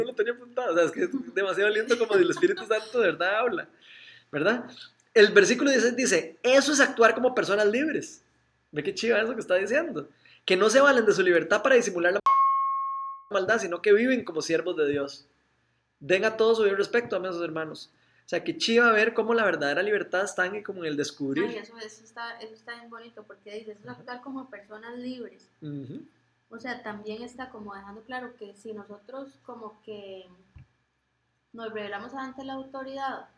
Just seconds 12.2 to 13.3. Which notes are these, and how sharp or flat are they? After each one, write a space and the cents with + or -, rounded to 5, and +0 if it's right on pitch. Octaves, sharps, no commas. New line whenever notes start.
C#6 -35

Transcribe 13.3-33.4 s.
maldad, sino que viven como siervos de Dios. Den a todos su debido respeto, a sus hermanos. O sea, que chiva ver cómo la verdadera libertad está en, como en el descubrir. Ay, eso, eso, está, eso está bien bonito porque dice, eso es actuar como personas libres. Ujú. O sea, también está como dejando claro que si nosotros como que nos revelamos ante la autoridad